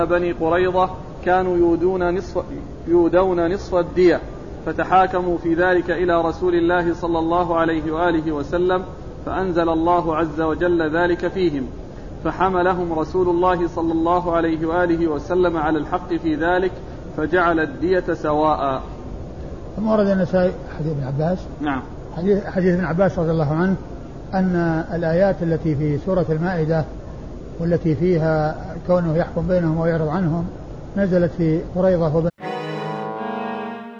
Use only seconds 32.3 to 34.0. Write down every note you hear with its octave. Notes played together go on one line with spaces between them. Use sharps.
D#3 F#3 G#3 B4
A2
G#3 A#3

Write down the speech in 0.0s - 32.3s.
بني قريضة كانوا يودون نصف, يودون نصف الدية. فتحاكموا في ذلك إلى رسول الله صلى الله عليه وآله وسلم فأنزل الله عز وجل ذلك فيهم فحملهم رسول الله صلى الله عليه وآله وسلم على الحق في ذلك فجعل الدية سواء. ثم ورد النسائي حديث ابن عباس. نعم. حديث, حديث ابن عباس رضي الله عنه أن الآيات التي في سورة المائدة والتي فيها كونه يحكم بينهم ويعرض عنهم نزلت في قريضة وبن